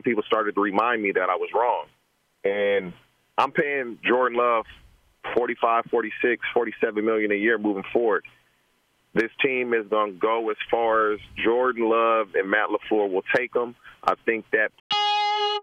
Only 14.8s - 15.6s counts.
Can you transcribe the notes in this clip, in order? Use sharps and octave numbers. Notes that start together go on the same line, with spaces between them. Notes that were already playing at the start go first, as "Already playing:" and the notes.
G#4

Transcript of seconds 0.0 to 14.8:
people started to remind me that I was wrong. And I'm paying Jordan Love 45, 46, 47 million a year moving forward. This team is going to go as far as Jordan Love and Matt LaFleur will take them. I think that